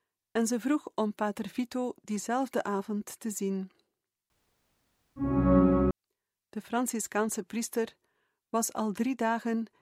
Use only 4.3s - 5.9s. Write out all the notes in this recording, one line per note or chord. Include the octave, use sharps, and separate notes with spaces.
C2 F#3 C#4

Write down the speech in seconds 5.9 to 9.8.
De Franciscaanse priester was al drie dagen